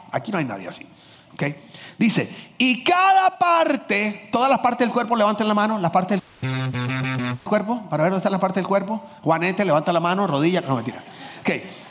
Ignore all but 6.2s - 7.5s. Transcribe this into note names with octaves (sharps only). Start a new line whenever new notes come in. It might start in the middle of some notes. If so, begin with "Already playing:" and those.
C3
B2
C3
C3
B2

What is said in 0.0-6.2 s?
Aquí no hay nadie así. Dice, y cada parte, todas las partes del cuerpo, levanten la mano, las partes del